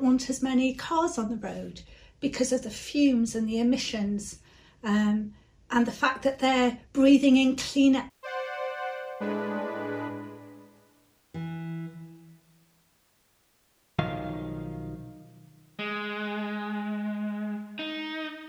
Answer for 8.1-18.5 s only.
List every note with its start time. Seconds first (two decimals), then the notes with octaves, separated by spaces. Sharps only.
8.23 C5 D5 F#5
9.20 A2 G#3 D4 B4
11.34 E3
13.99 B1 D#3 F3 F5
15.79 G#3
17.79 D#4